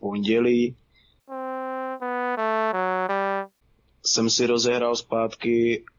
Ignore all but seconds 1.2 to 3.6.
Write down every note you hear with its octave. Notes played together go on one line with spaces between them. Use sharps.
C4
B3
A3
F#3
G3